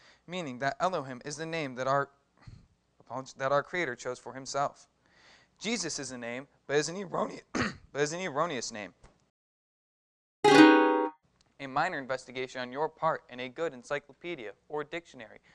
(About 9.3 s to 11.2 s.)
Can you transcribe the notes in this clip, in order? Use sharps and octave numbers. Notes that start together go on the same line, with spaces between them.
C#4 D#4 G4 G#4 B4